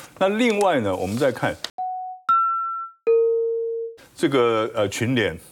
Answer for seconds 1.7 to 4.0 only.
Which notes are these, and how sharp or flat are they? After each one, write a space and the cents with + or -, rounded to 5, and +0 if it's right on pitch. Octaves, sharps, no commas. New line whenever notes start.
F#5 +0
E6 +35
A#4 -30